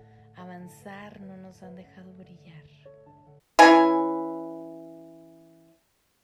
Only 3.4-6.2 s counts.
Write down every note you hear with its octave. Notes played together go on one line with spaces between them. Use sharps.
E3 C#4 G#5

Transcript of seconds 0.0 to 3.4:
avanzar, no nos han dejado brillar.